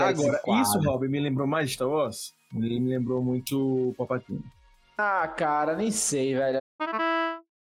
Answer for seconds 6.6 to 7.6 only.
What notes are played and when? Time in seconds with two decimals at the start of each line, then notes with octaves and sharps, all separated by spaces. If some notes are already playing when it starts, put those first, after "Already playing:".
6.81 D#4
6.87 E4
6.93 A3
6.99 E4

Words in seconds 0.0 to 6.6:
Agora, isso, Rob, me lembrou mais Star Wars? Ele me lembrou muito o Palpatine. Ah, cara, nem sei, velho.